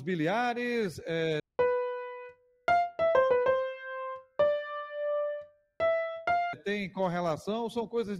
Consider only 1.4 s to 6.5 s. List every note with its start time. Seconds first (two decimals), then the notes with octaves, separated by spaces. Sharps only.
1.59 B4
2.68 F5
2.99 E5
3.15 C5
3.31 B4
3.46 C5
4.39 D5
5.80 E5
6.27 F5